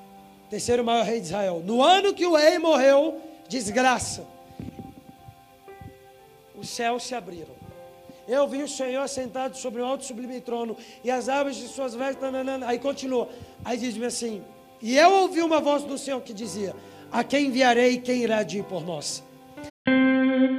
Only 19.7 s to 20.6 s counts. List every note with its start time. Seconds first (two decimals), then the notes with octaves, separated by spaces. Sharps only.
19.87 C4